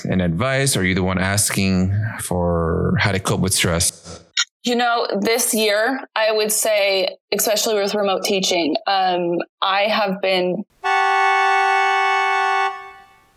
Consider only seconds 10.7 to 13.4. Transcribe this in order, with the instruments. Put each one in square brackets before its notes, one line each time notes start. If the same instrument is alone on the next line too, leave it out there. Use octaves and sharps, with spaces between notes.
[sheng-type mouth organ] G4 F#5 A5 C#6